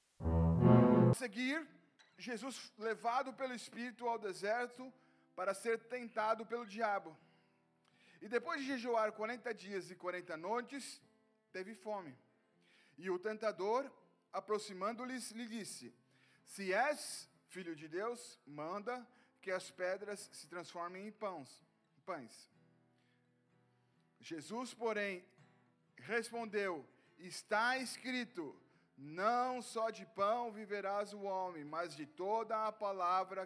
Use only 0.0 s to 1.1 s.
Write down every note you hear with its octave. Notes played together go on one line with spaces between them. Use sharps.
E2
B2 F3 G#3 A3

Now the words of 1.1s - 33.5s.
seguir, Jesus, levado pelo Espírito ao deserto para ser tentado pelo diabo. E depois de jejuar 40 dias e 40 noites, teve fome. E o tentador, aproximando-lhes, lhe disse: Se és filho de Deus, manda que as pedras se transformem em pães. pães. Jesus, porém, respondeu: Está escrito: Não só de pão viverás o homem, mas de toda a palavra